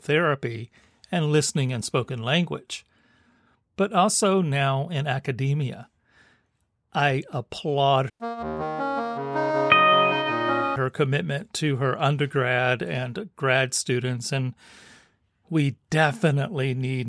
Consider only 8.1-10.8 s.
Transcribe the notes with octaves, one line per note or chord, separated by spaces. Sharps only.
A#3
D#2
D#3
C#4
A#3
C#3
D#4
C#3
F#3 D#5
C#3
D#4
A#2
C#4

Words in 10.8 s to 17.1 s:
her commitment to her undergrad and grad students, and we definitely need